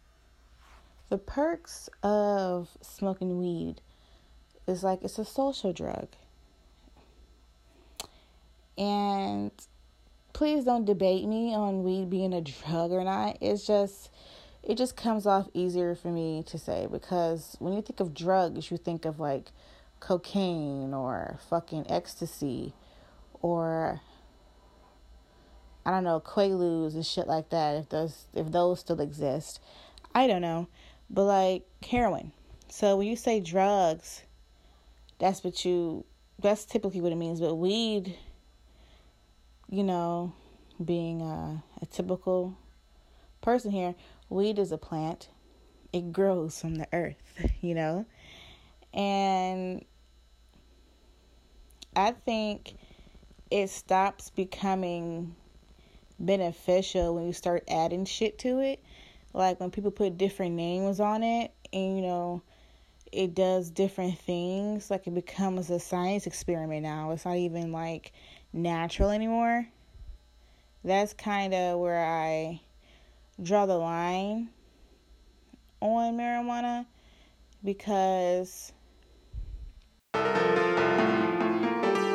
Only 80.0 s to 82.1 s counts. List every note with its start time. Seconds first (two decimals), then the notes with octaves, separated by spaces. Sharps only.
80.14 C2 A4
80.25 A#4
80.35 F3 A4
80.56 F3 F4
80.77 C2
80.98 A2
81.21 F3
81.41 A2
81.63 A#3
81.83 G3 A4
81.95 G4